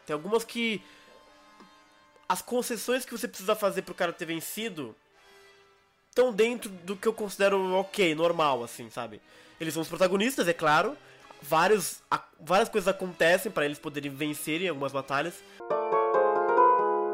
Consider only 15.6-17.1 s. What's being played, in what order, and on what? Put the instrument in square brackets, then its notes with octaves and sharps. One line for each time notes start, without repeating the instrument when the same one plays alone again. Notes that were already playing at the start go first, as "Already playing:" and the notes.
Already playing: [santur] F4 A#4
A3 D5
A3 C#5
G#3 C5
F4
A#4
F4 B4
G#3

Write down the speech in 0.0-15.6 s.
Tem algumas que. As concessões que você precisa fazer pro cara ter vencido estão dentro do que eu considero ok, normal, assim, sabe? Eles são os protagonistas, é claro. Vários, a- várias coisas acontecem pra eles poderem vencer em algumas batalhas.